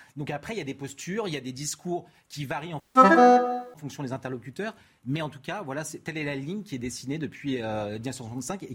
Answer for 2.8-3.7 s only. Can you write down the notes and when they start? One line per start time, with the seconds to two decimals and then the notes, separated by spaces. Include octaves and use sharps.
2.96 C4
3.03 G3
3.10 E4
3.16 B3